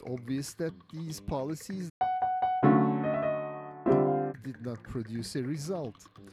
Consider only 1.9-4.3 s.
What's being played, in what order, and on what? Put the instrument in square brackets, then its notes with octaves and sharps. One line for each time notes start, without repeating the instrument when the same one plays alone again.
[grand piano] F#5
F#5
F#5
[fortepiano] D3 F#3 A3 C#4 [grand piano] F5
[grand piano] D#5
E5
D#5
[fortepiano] D3 G3 C4 F4 [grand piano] E5
[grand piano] F5